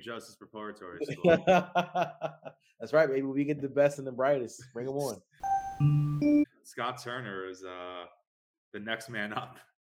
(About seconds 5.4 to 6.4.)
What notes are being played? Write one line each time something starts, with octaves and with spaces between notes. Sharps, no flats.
G5
D3
D4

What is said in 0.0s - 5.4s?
Joseph's Preparatory School. That's right, baby. We get the best and the brightest. Bring them on.